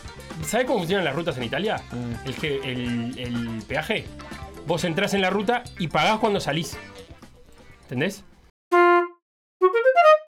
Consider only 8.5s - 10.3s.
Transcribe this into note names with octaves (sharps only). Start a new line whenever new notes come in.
F4
F#4
A#4
C5
F5
D#5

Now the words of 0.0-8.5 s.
¿Sabes cómo funcionan las rutas en Italia? Mm. El, que, el, el peaje. Vos entrás en la ruta y pagás cuando salís. ¿Entendés?